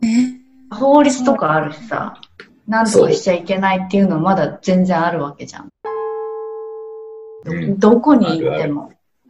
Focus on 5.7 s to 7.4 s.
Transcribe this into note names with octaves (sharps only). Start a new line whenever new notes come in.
A4 G#5 C6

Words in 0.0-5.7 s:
法律とかあるしさ、なんとかしちゃいけないっていうのはまだ全然あるわけじゃん。